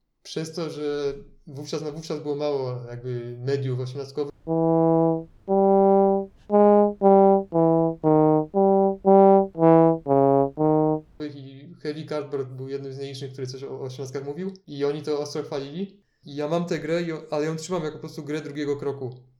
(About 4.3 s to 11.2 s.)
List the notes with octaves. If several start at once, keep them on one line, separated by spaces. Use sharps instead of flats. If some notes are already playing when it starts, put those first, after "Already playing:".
E3
G3
G#3
G3
E3
D#3
G3
G3
E3
C#3
D#3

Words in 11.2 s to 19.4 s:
i Heavy Cardboard był jednym z nielicznych, który coś o 18 mówił i oni to ostro chwalili. I Ja mam tę grę, ale ją trzymam jako po prostu grę drugiego kroku